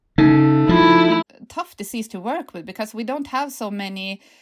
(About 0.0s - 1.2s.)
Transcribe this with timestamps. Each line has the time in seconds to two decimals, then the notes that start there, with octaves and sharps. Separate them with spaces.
0.18 C#3 A3 D#4
0.69 F3 E4